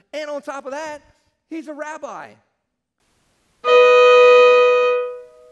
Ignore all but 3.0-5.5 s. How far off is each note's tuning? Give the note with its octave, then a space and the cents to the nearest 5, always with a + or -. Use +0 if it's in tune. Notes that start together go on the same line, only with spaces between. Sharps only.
B4 +0 D#5 +5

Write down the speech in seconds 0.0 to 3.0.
And on top of that, he's a rabbi.